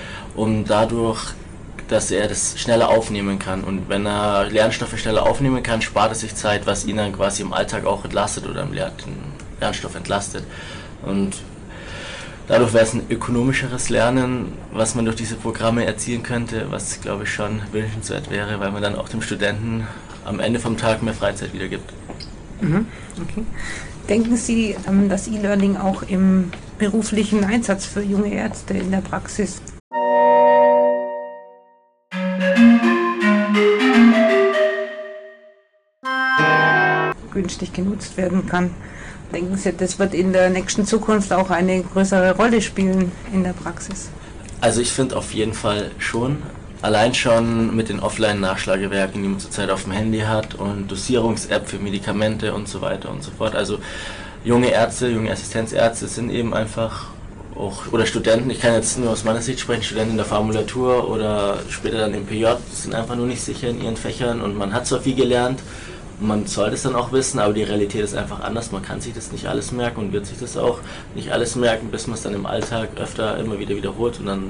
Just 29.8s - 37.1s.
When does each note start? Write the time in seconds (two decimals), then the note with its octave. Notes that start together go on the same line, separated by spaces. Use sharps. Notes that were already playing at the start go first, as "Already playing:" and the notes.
29.94 F#3 B3 D5 A#5
32.12 F#3
32.40 C#5
32.56 A#3
32.83 F4
33.21 G#3
33.55 G#4
33.79 C4
33.93 A#3
34.13 E5
34.28 G4
34.53 D#5
36.05 C4 C6
36.38 G2 B2 D#3 E3 D#5
36.72 C#2 E4 F#4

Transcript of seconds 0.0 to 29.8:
um dadurch, dass er das schneller aufnehmen kann. Und wenn er Lernstoffe schneller aufnehmen kann, spart er sich Zeit, was ihn dann quasi im Alltag auch entlastet oder im Lernstoff entlastet. Und Dadurch wäre es ein ökonomischeres Lernen, was man durch diese Programme erzielen könnte, was glaube ich schon wünschenswert wäre, weil man dann auch dem Studenten am Ende vom Tag mehr Freizeit wiedergibt. Mhm. Okay. Denken Sie, ähm, dass E-Learning auch im beruflichen Einsatz für junge Ärzte in der Praxis